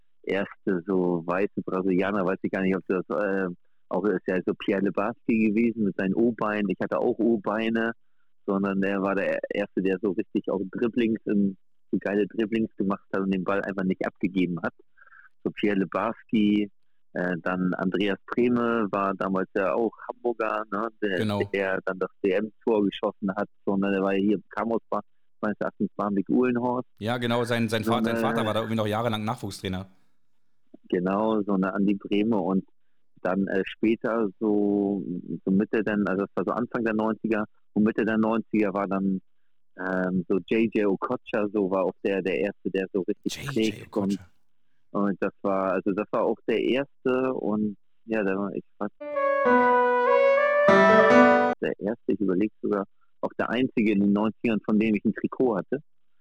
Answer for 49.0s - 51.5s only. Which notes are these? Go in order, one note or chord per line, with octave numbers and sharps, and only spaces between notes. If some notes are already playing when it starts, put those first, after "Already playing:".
Already playing: D4
C#5
B3 B4
C#5
D5
G3 E5
A3
D5
B3